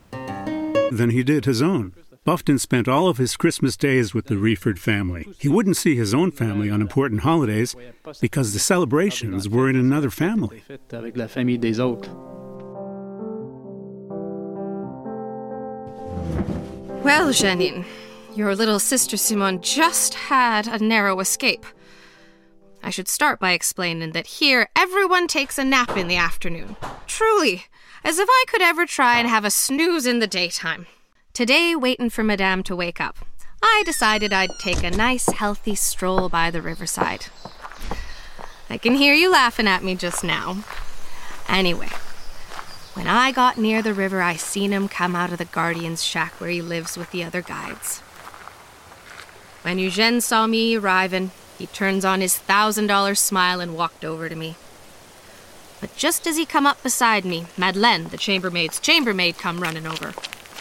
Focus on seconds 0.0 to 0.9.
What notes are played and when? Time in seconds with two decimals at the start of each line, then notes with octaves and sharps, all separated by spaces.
0.13 C3
0.28 G2
0.47 D#4
0.75 C#5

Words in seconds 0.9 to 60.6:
than he did his own. Buffton spent all of his Christmas days with the Reford family. He wouldn't see his own family on important holidays because the celebrations were in another family. Well, Janine, your little sister Simone just had a narrow escape. I should start by explaining that here everyone takes a nap in the afternoon. Truly, as if I could ever try and have a snooze in the daytime. Today, waiting for Madame to wake up, I decided I'd take a nice, healthy stroll by the riverside. I can hear you laughing at me just now. Anyway, when I got near the river, I seen him come out of the guardian's shack where he lives with the other guides. When Eugene saw me arriving, he turns on his thousand dollar smile and walked over to me. But just as he come up beside me, Madeleine, the chambermaid's chambermaid, come running over.